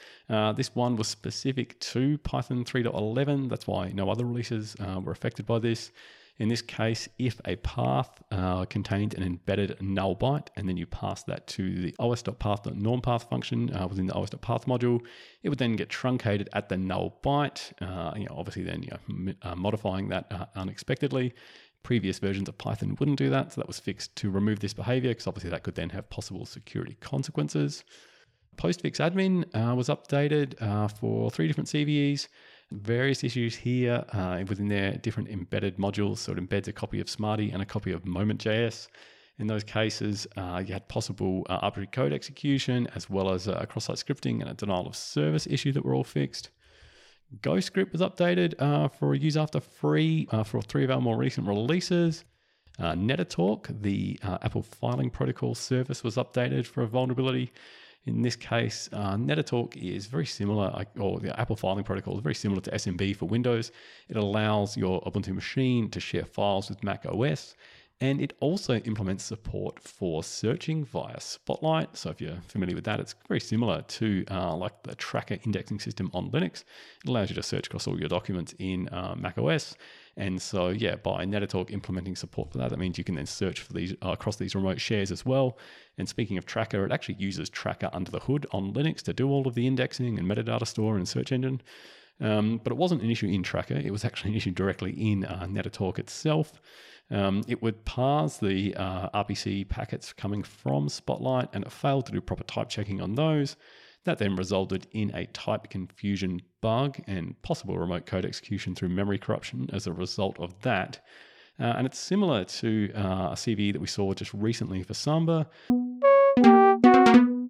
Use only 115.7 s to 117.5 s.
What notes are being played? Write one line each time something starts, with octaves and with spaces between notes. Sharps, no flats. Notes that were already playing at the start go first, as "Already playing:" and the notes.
Already playing: B3
C#5
B3
A#3 G4
B3 F#4
C4
A#3
B3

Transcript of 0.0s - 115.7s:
Uh, this one was specific to Python 3.11. That's why no other releases uh, were affected by this. In this case, if a path uh, contained an embedded null byte, and then you pass that to the os.path.normpath function uh, within the os.path module, it would then get truncated at the null byte. Uh, you know, obviously, then you know, uh, modifying that unexpectedly. Previous versions of Python wouldn't do that, so that was fixed to remove this behavior because obviously that could then have possible security consequences. Postfix admin uh, was updated uh, for three different CVEs. Various issues here uh, within their different embedded modules. So it embeds a copy of Smarty and a copy of Moment.js. In those cases, uh, you had possible uh, arbitrary code execution as well as a cross site scripting and a denial of service issue that were all fixed. GhostScript was updated uh, for use after free uh, for three of our more recent releases. Uh, Netatalk, the uh, Apple filing protocol service, was updated for a vulnerability. In this case, uh, Netatalk is very similar, or the Apple filing protocol is very similar to SMB for Windows. It allows your Ubuntu machine to share files with Mac OS And it also implements support for searching via Spotlight. So if you're familiar with that, it's very similar to uh, like the tracker indexing system on Linux. It allows you to search across all your documents in uh, Mac OS. And so, yeah, by Netatalk implementing support for that, that means you can then search for these uh, across these remote shares as well. And speaking of Tracker, it actually uses Tracker under the hood on Linux to do all of the indexing and metadata store and search engine. Um, but it wasn't an issue in Tracker. It was actually an issue directly in uh, Netatalk itself. Um, it would parse the uh, RPC packets coming from Spotlight, and it failed to do proper type checking on those. That then resulted in a type confusion bug and possible remote code execution through memory corruption as a result of that. Uh, and it's similar to uh, a CVE that we saw just recently for Samba